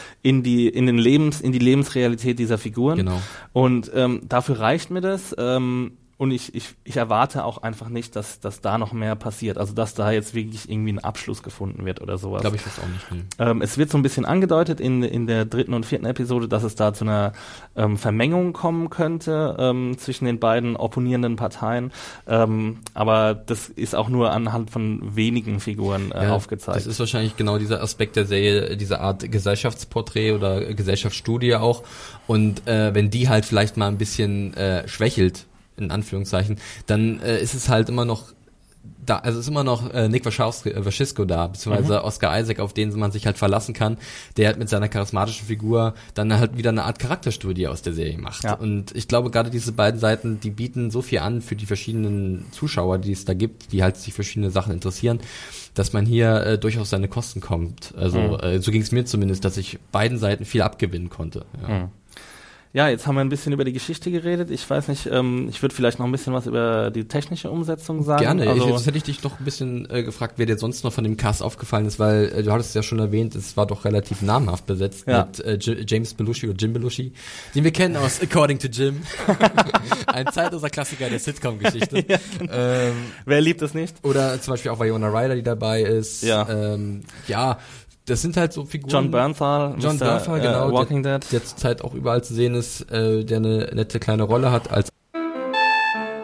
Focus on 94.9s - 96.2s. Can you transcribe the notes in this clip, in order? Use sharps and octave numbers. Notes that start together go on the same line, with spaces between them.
E4
C4
A5
A3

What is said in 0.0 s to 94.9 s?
in die in den Lebens in die Lebensrealität dieser Figuren. Genau. Und ähm, dafür reicht mir das. Ähm, und ich, ich, ich erwarte auch einfach nicht, dass, dass da noch mehr passiert. Also dass da jetzt wirklich irgendwie ein Abschluss gefunden wird oder sowas. Glaube ich das auch nicht. Nee. Ähm, es wird so ein bisschen angedeutet in, in der dritten und vierten Episode, dass es da zu einer ähm, Vermengung kommen könnte ähm, zwischen den beiden opponierenden Parteien. Ähm, aber das ist auch nur anhand von wenigen Figuren äh, ja, aufgezeigt. Das ist wahrscheinlich genau dieser Aspekt der Serie, diese Art Gesellschaftsporträt oder Gesellschaftsstudie auch. Und äh, wenn die halt vielleicht mal ein bisschen äh, schwächelt, in Anführungszeichen, dann äh, ist es halt immer noch da, also ist immer noch äh, Nick Waschisco äh, da, beziehungsweise mhm. Oscar Isaac, auf den man sich halt verlassen kann, der halt mit seiner charismatischen Figur dann halt wieder eine Art Charakterstudie aus der Serie macht. Ja. Und ich glaube, gerade diese beiden Seiten, die bieten so viel an für die verschiedenen Zuschauer, die es da gibt, die halt sich verschiedene Sachen interessieren, dass man hier äh, durchaus seine Kosten kommt. Also mhm. äh, so ging es mir zumindest, dass ich beiden Seiten viel abgewinnen konnte. Ja. Mhm. Ja, jetzt haben wir ein bisschen über die Geschichte geredet. Ich weiß nicht, ähm, ich würde vielleicht noch ein bisschen was über die technische Umsetzung sagen. Gerne. Also, ich, jetzt hätte ich dich noch ein bisschen äh, gefragt, wer dir sonst noch von dem Cast aufgefallen ist, weil äh, du hattest es ja schon erwähnt, es war doch relativ namhaft besetzt ja. mit äh, James Belushi oder Jim Belushi, den wir kennen aus According to Jim. ein zeitloser Klassiker der Sitcom-Geschichte. ja, genau. ähm, wer liebt es nicht? Oder zum Beispiel auch Viola Ryder, die dabei ist. Ja. Ähm, ja, das sind halt so Figuren. John Bernthal, John Mr. Bernthal, genau, uh, Walking der, Dead. der zurzeit auch überall zu sehen ist, äh, der eine nette kleine Rolle hat als